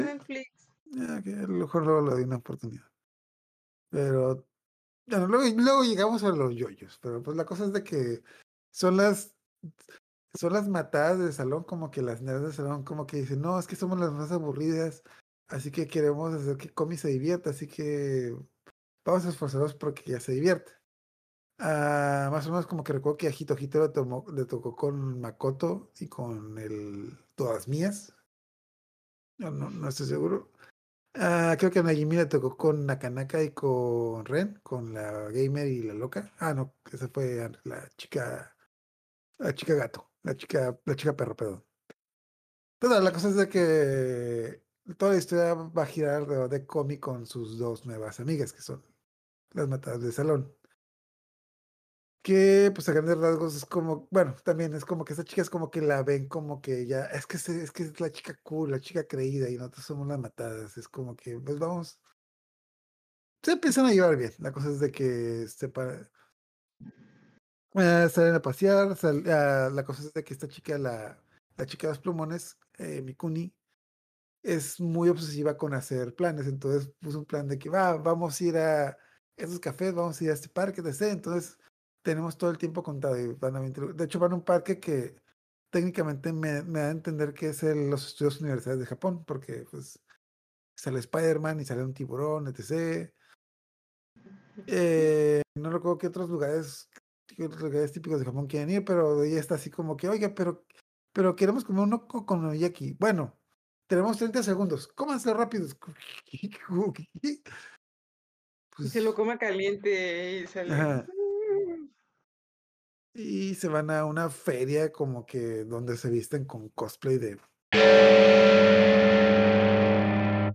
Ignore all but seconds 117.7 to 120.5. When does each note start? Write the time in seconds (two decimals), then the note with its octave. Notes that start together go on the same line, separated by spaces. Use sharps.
117.74 G#2 G3 A4 C#5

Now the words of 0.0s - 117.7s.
en Netflix. Ya, que a lo mejor luego le doy una oportunidad. Pero, bueno, luego, luego llegamos a los yoyos, pero pues la cosa es de que son las, son las matadas del salón, como que las nerds del salón, como que dicen, no, es que somos las más aburridas, así que queremos hacer que Comi se divierta, así que vamos a esforzarnos porque ya se divierta. Ah, más o menos como que recuerdo que a Hito Hito le, tomó- le tocó con Makoto y con el Todas Mías. No, no, no estoy seguro. Ah, creo que a Najimi le tocó con Nakanaka y con Ren, con la gamer y la loca. Ah, no, esa fue la chica, la chica gato, la chica, la chica perro, perdón. Total, la cosa es de que toda la historia va a girar alrededor de Komi con sus dos nuevas amigas, que son las matadas del salón. Que, pues, a grandes rasgos es como, bueno, también es como que esa chica es como que la ven como que ya, es que, es que es la chica cool, la chica creída y nosotros somos las matadas. Es como que, pues, vamos. Se empiezan a llevar bien. La cosa es de que se para. Eh, salen a pasear. la cosa es de que esta chica, la, la chica de los plumones, eh, Mikuni, es muy obsesiva con hacer planes. Entonces puso un plan de que va, vamos a ir a esos cafés, vamos a ir a este parque, etc. Entonces tenemos todo el tiempo contado. y van a 20 de hecho, van a un parque que técnicamente me, me da a entender que es el- los estudios universitarios de Japón, porque pues sale Spider-Man y sale un tiburón, etc. Eh, no recuerdo qué otros lugares, lugares típicos de Japón quieren ir, pero ella está así como que, oiga, pero, pero queremos comer uno con Konoyaki. Bueno, tenemos 30 segundos, cómanselo rápido. Y Pues, se lo come caliente y sale. Ajá. y se van a una feria como que donde se visten con cosplay de